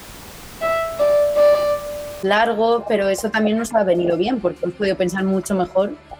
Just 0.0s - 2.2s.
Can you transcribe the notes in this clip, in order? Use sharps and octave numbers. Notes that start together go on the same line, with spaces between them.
E5
D5
D5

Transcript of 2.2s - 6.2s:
largo, pero eso también nos ha venido bien porque hemos podido pensar mucho mejor